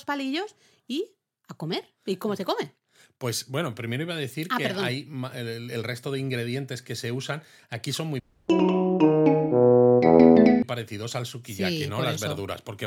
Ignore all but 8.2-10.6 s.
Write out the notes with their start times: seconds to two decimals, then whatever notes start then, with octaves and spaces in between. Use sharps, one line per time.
8.50 F#3 E4
8.59 D#4
8.69 E4
9.00 D#3 D#4
9.26 C#4
9.51 B2
10.02 E2 B3
10.20 B3
10.37 A3
10.46 B3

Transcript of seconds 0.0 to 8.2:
palillos y a comer. ¿Y cómo se come? Pues bueno, primero iba a decir Ah, que perdón. hay el, el resto de ingredientes que se usan aquí son muy